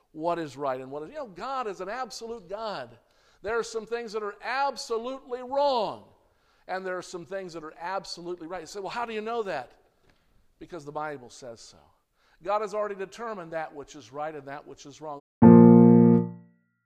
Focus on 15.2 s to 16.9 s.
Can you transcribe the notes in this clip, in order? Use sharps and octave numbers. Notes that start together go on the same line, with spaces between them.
A#2 F3 A#3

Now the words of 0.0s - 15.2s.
what is right and what is. You know, God is an absolute God. There are some things that are absolutely wrong, and there are some things that are absolutely right. You say, well, how do you know that? Because the Bible says so. God has already determined that which is right and that which is wrong.